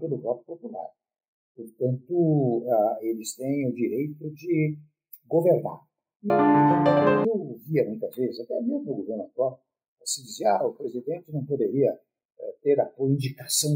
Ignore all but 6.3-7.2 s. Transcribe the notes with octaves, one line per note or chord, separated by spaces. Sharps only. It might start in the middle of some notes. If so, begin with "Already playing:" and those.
Already playing: D3 G#3 F4 D5
D4
D3
F3
C4 D5
D5
G#3
C5